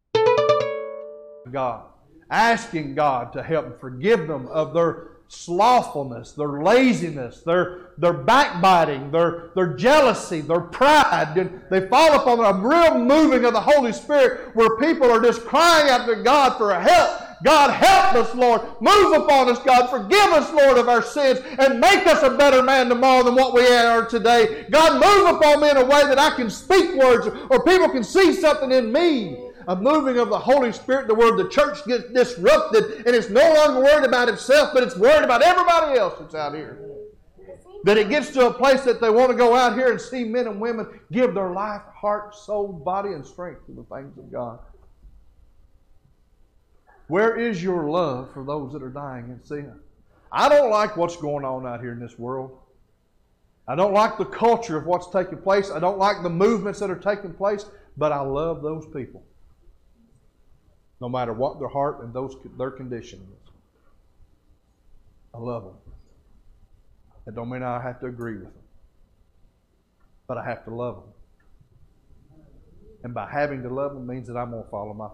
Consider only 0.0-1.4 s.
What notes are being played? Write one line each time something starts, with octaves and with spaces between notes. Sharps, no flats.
A4
B4
D5
D5
C#5